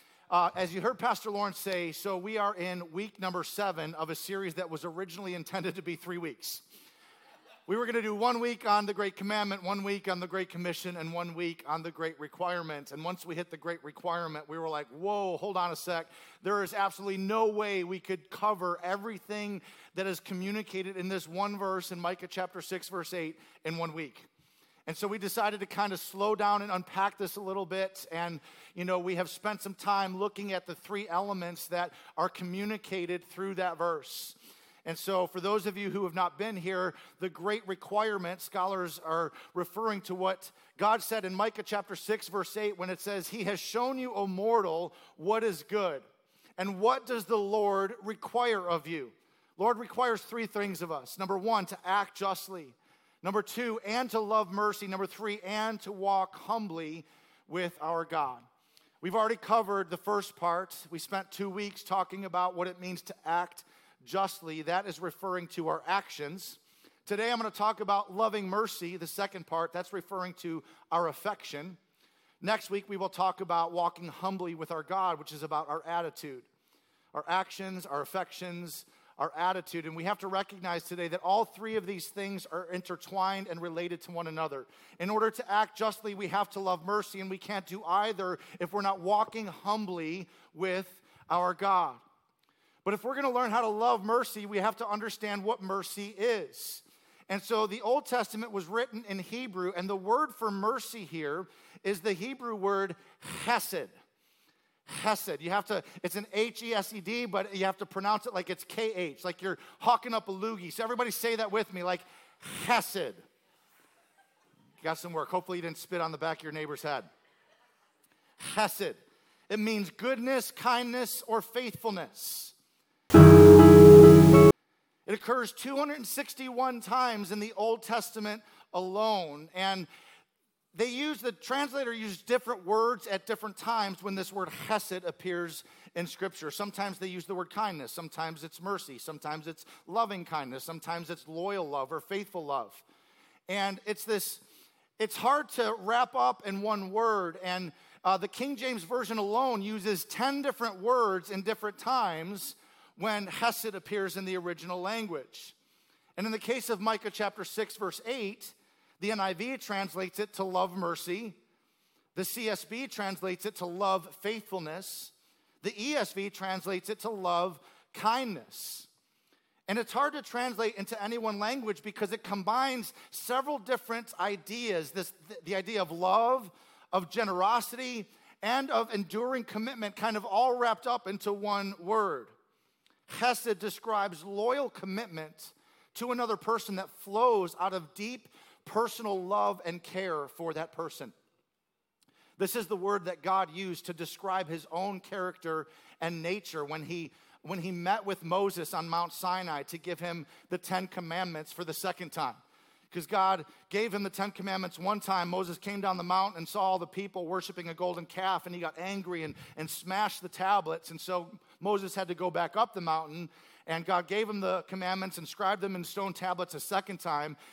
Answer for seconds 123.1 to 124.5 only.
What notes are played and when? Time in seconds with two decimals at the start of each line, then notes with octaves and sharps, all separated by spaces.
123.14 F#1 F#2 D#3 E4 G#4
123.59 E4 G#4
124.03 E4 G#4
124.33 C#5 E5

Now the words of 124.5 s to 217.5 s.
It occurs 261 times in the Old Testament alone. And they use, the translator used different words at different times when this word hesed appears in Scripture. Sometimes they use the word kindness, sometimes it's mercy, sometimes it's loving kindness, sometimes it's loyal love or faithful love. And it's this, it's hard to wrap up in one word. And uh, the King James Version alone uses 10 different words in different times when hesed appears in the original language. And in the case of Micah chapter 6, verse 8, the NIV translates it to love mercy. The CSB translates it to love faithfulness. The ESV translates it to love kindness. And it's hard to translate into any one language because it combines several different ideas this, the idea of love, of generosity, and of enduring commitment, kind of all wrapped up into one word. Hesed describes loyal commitment to another person that flows out of deep personal love and care for that person. This is the word that God used to describe his own character and nature when he, when he met with Moses on Mount Sinai to give him the Ten Commandments for the second time. Because God gave him the Ten Commandments one time. Moses came down the mountain and saw all the people worshiping a golden calf, and he got angry and, and smashed the tablets. And so Moses had to go back up the mountain and God gave him the commandments, inscribed them in stone tablets a second time.